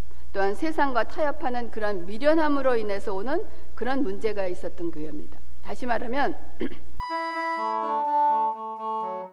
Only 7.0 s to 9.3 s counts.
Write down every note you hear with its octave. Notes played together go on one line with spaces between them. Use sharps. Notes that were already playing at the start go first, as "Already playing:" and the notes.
Already playing: B5
E4
E4
A3
D4
D4
A3
A3
A3
F#3